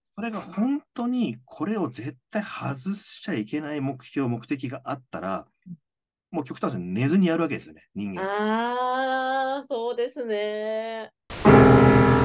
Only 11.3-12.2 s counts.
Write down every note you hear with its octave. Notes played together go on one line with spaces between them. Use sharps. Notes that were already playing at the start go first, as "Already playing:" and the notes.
E1 D2 C3 G#3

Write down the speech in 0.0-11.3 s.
それが本当にこれを絶対外しちゃいけない目標、目的があったら、もう極端に寝ずにやるわけですよね、人間。ああ、そうですね。